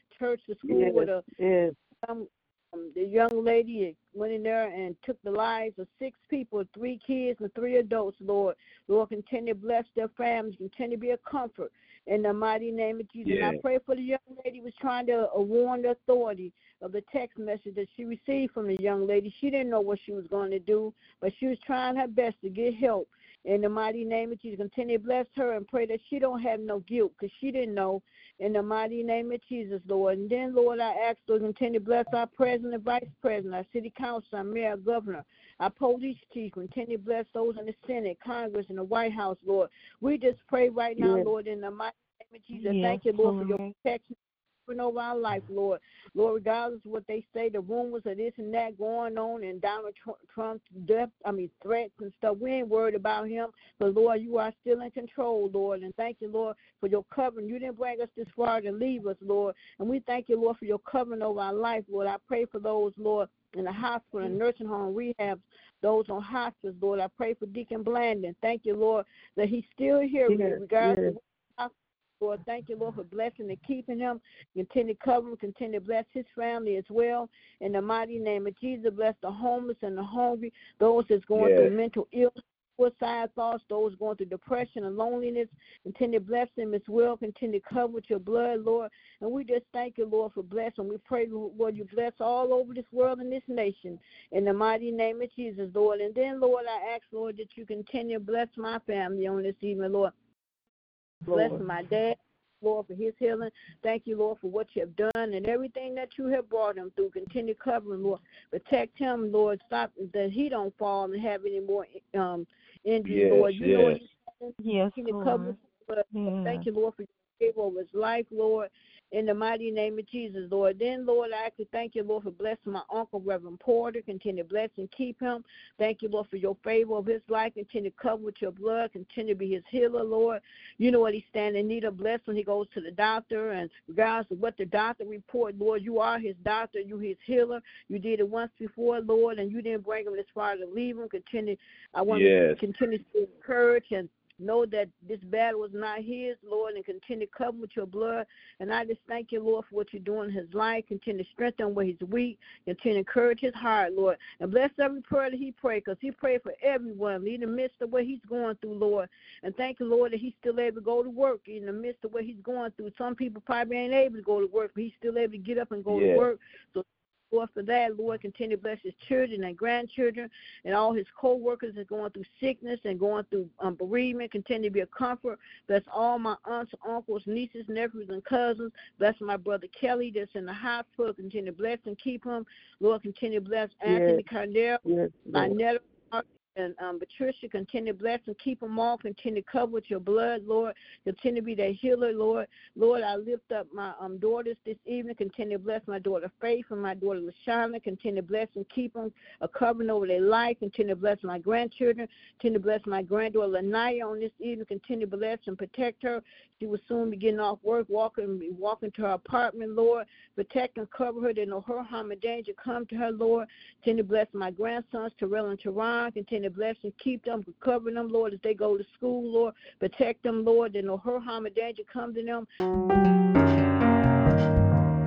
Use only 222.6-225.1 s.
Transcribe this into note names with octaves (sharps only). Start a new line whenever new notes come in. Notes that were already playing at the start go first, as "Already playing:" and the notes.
Already playing: F#3
G3
G4
G3
F#3
F#2 D#3
D3
C3 A#3
C3
G2 D#3
G2
D#2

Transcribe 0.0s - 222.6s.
church, the school, Yes. with a Yes. um, um, the young lady went in there and took the lives of six people, three kids and three adults, Lord. Lord, continue to bless their families, continue to be a comfort in the mighty name of Jesus. Yeah. And I pray for the young lady who was trying to uh, warn the authority of the text message that she received from the young lady. She didn't know what she was going to do, but she was trying her best to get help. In the mighty name of Jesus, continue to bless her and pray that she don't have no guilt because she didn't know. In the mighty name of Jesus, Lord. And then, Lord, I ask, Lord, continue to bless our president and vice president, our city council, our mayor, governor, our police chief. Continue to bless those in the Senate, Congress, and the White House, Lord. We just pray right now, Yes. Lord, in the mighty name of Jesus. Yes, Thank you, Lord, for your protection over our life, Lord. Lord, regardless of what they say, the rumors of this and that going on and Donald Trump's death, I mean, threats and stuff, we ain't worried about him. But, Lord, you are still in control, Lord. And thank you, Lord, for your covering. You didn't bring us this far to leave us, Lord. And we thank you, Lord, for your covering over our life, Lord. I pray for those, Lord, in the hospital and nursing home rehab, those on hospice, Lord. I pray for Deacon Blandon. Thank you, Lord, that he's still here, Yes, regardless yes. Lord, thank you, Lord, for blessing and keeping him. Continue to cover him. Continue to bless his family as well. In the mighty name of Jesus, bless the homeless and the hungry, those that's going Yes. through mental illness, suicide thoughts, those going through depression and loneliness. Continue to bless them as well. Continue to cover with your blood, Lord. And we just thank you, Lord, for blessing. We pray, Lord, you bless all over this world and this nation. In the mighty name of Jesus, Lord. And then, Lord, I ask, Lord, that you continue to bless my family on this evening, Lord. Bless Lord. my dad, Lord, for his healing. Thank you, Lord, for what you have done and everything that you have brought him through. Continue covering, Lord. Protect him, Lord. Stop that he don't fall and have any more um injuries, Yes, Lord. You know yes. what Yes, Continue cover Lord. but Yeah. thank you, Lord, for your favor over his life, Lord, in the mighty name of Jesus, Lord. Then, Lord, I actually thank you, Lord, for blessing my uncle, Reverend Porter. Continue to bless and keep him. Thank you, Lord, for your favor of his life. Continue to cover with your blood. Continue to be his healer, Lord. You know what he's standing in need of. Bless when he goes to the doctor. And regardless of what the doctor report, Lord, you are his doctor. You his healer. You did it once before, Lord, and you didn't bring him this far to leave him. Continue. I want Yes. to continue to encourage and know that this battle was not his, Lord, and continue to cover with your blood. And I just thank you, Lord, for what you're doing in his life. Continue to strengthen where he's weak. Continue to encourage his heart, Lord. And bless every prayer that he prayed, because he prayed for everyone in the midst of what he's going through, Lord. And thank you, Lord, that he's still able to go to work in the midst of what he's going through. Some people probably ain't able to go to work, but he's still able to get up and go Yes. to work. So Lord, for that, Lord, continue to bless his children and grandchildren and all his co-workers that are going through sickness and going through um, bereavement. Continue to be a comfort. Bless all my aunts, uncles, nieces, nephews, and cousins. Bless my brother Kelly that's in the hospital. Continue to bless and keep him. Lord, continue to bless Anthony Carnell, Yes, my Lord. And um, Patricia, continue to bless and keep them all. Continue to cover with your blood, Lord. Continue to be their healer, Lord. Lord, I lift up my um, daughters this evening. Continue to bless my daughter Faith and my daughter Lashana. Continue to bless and keep them a covering over their life. Continue to bless my grandchildren. Continue to bless my granddaughter Lanaya on this evening. Continue to bless and protect her. She will soon be getting off work, walking walking to her apartment, Lord. Protect and cover her. That no her harm and danger come to her, Lord. Continue to bless my grandsons, Terrell and Teron. Continue to bless and keep them, covering them, Lord, as they go to school, Lord. Protect them, Lord, that no hurt, harm, or danger come to them.